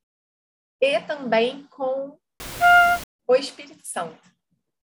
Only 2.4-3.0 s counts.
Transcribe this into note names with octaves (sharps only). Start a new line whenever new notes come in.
F5